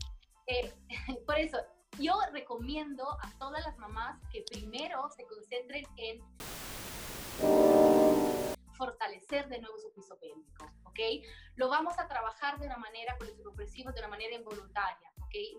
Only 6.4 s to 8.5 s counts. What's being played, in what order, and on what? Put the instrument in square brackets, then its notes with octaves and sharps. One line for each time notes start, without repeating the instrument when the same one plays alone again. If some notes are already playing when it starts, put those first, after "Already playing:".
[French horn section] B2 D3 G3 A#3 D#4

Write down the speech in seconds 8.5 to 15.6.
fortalecer de nuevo su piso pélvico, ¿ok? Lo vamos a trabajar de una manera con los supresivos, de una manera involuntaria, ¿ok?